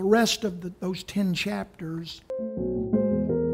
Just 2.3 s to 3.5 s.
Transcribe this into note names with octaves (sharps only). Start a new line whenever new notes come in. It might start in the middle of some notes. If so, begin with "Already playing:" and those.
Already playing: C5
A3
B1
A2
G#3 C5
E2
E2 A#4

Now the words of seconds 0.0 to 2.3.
rest of the, those 10 chapters